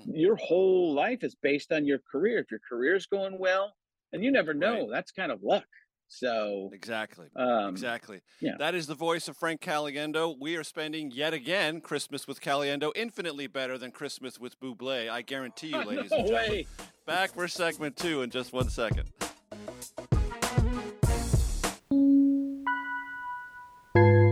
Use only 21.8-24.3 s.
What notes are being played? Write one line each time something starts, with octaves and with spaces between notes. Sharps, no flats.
C#4
B5 F#6
G#2 F4 B4 A5 G#6 C7